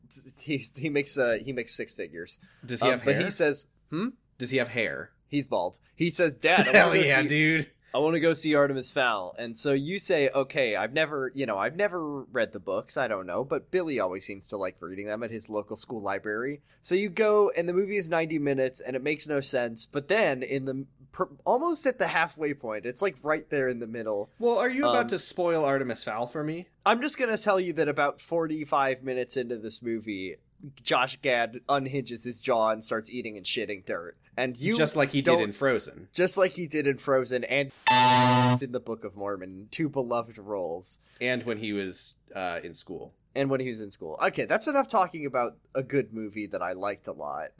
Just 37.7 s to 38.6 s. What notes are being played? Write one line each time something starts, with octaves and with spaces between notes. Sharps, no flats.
B2 A5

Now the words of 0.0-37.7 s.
he, he makes uh he makes six figures Does he Um, have but hair? he says hmm does he have hair? He's bald. He says, "Dad, I Hell yeah, see, dude! I want to go see Artemis Fowl. And so you say, okay, I've never, you know, I've never read the books. I don't know, but Billy always seems to like reading them at his local school library. So you go, and the movie is 90 minutes, and it makes no sense. But then, in the pr- almost at the halfway point, it's like right there in the middle. Well, are you about Um, to spoil Artemis Fowl for me? I'm just gonna tell you that about 45 minutes into this movie, Josh Gad unhinges his jaw and starts eating and shitting dirt. And you Just like he did in Frozen, just like he did in Frozen and